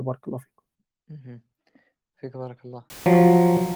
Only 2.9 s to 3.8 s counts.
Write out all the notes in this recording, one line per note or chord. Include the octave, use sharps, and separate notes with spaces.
F3 F#3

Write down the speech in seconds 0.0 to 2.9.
بارك الله فيكم. فيك بارك الله.